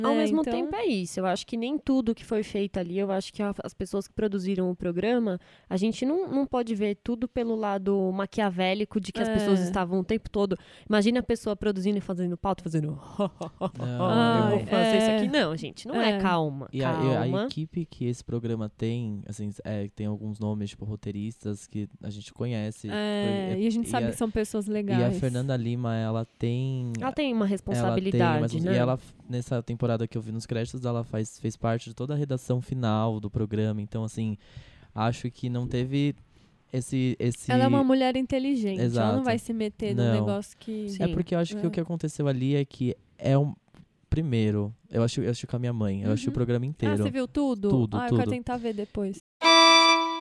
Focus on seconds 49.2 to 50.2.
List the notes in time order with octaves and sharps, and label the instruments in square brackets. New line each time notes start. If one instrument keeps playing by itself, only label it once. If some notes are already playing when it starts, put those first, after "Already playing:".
[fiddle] E4 D6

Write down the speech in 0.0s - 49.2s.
ao mesmo Então- tempo é isso. Eu acho que nem tudo que foi feito ali, eu acho que a- as pessoas que produziram o programa, a gente não, não pode ver tudo pelo lado maquiavélico de que as É. pessoas estavam o tempo todo. Imagina a pessoa produzindo e fazendo pauta, fazendo. Não. eu vou fazer é. isso aqui. Não, gente, não é, É. calma. E a, e a calma. equipe que esse programa tem, assim, é, tem alguns nomes, tipo, roteiristas que a gente conhece. É, Foi- e a gente sabe a- que são pessoas E legais. a Fernanda Lima, ela tem. Ela tem uma ela responsabilidade, tem, mas- né? E ela, nessa temporada que eu vi nos créditos, ela faz, fez parte de toda a redação final do programa. Então, assim, acho que não teve esse. esse... Ela é uma mulher inteligente. Ela Exato. não vai se meter num Não. negócio que. Sim. É porque eu acho que É. o que aconteceu ali é que é um. Primeiro, eu acho, eu assisti com a minha mãe, eu assisti o Uhum. programa Ah, inteiro. você viu tudo? Tudo, ah, eu quero tudo. tentar ver depois.